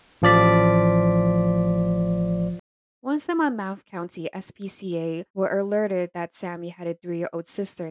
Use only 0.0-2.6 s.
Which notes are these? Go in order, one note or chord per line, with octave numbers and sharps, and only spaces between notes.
A1 F3 D5 B6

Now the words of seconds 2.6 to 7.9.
Once the Monmouth County SPCA were alerted that Sammy had a three year old sister